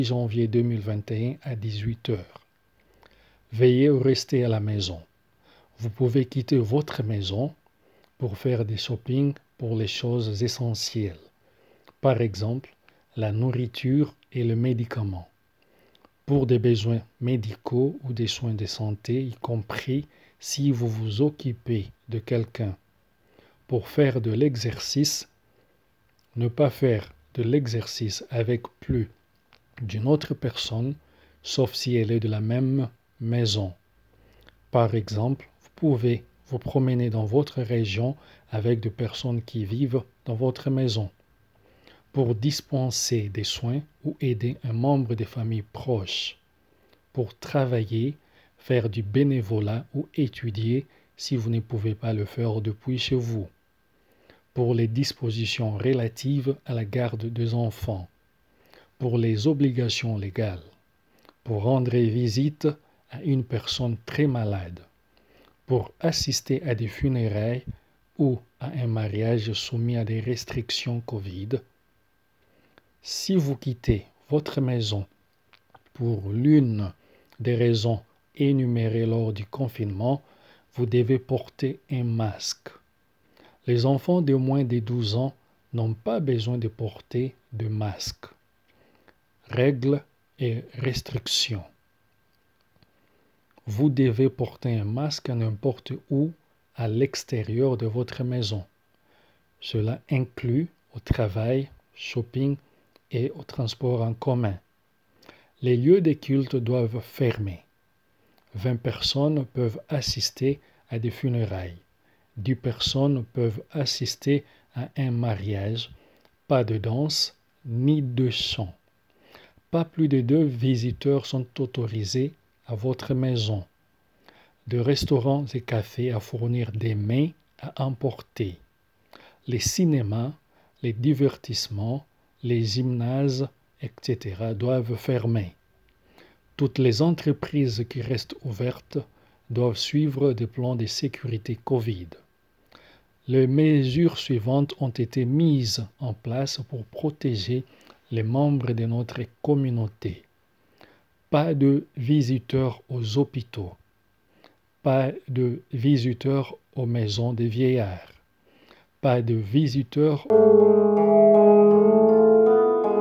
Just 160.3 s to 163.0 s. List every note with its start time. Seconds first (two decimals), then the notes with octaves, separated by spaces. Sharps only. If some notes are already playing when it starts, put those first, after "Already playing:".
Already playing: G#2 A3
160.60 G#3
160.97 E3
161.34 G#3
161.71 A2
162.09 F4
162.46 B3
162.84 G#3